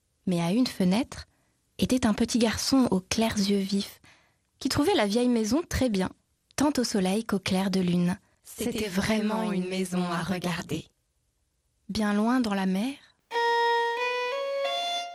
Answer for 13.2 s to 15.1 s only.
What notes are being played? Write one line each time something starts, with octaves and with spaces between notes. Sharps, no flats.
A#4
B4
C#5
F5